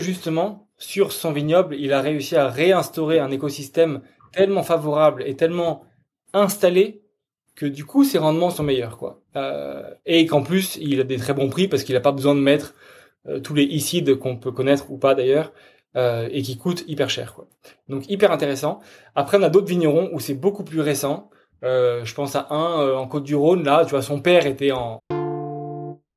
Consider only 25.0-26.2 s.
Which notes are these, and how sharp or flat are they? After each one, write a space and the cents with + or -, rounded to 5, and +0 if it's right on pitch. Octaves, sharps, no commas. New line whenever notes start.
D3 +0 F4 +5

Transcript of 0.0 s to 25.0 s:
justement sur son vignoble, il a réussi à réinstaurer un écosystème tellement favorable et tellement installé que du coup ses rendements sont meilleurs, quoi. Euh, et qu'en plus, il a des très bons prix parce qu'il n'a pas besoin de mettre tous les icides qu'on peut connaître ou pas d'ailleurs, euh, et qui coûtent hyper cher. Donc hyper intéressant. Après, on a d'autres vignerons où c'est beaucoup plus récent. Euh, je pense à un euh, en Côte-du-Rhône, là, tu vois, son père était en,